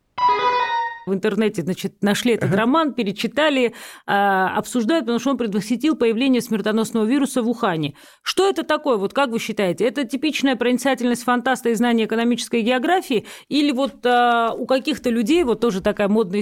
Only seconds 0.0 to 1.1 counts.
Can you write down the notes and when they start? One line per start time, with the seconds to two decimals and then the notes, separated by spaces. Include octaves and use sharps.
0.18 B5
0.29 G#4
0.39 B4
0.49 B4
0.60 A#5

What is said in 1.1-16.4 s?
в интернете, значит, нашли этот uh-huh. роман, перечитали, а, обсуждают, потому что он предвосхитил появление смертоносного вируса в Ухане. Что это такое? Вот как вы считаете? Это типичная проницательность фантаста и знание экономической географии? Или вот а, у каких-то людей вот тоже такая модная